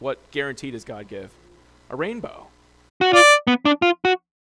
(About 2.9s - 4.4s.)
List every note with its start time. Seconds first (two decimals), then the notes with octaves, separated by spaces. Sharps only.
3.01 F#4
3.13 F4 D5
3.47 B3
3.65 D4
3.82 F4
4.05 F#4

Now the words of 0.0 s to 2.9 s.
What guarantee does God give? A rainbow.